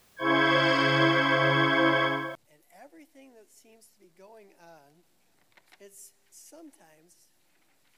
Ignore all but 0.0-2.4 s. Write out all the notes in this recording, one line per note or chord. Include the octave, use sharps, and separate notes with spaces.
C#3 E4 C5 C#6 G6 G#6